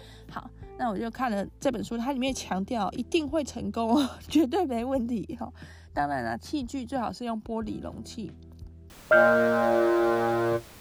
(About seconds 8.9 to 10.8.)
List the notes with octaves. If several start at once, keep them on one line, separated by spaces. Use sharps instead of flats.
A#2 D#5 F6 G6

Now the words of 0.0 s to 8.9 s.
好，那我就看了这本书，它里面强调一定会成功， 绝对没问题。哈，当然了，器具最好是用玻璃容器。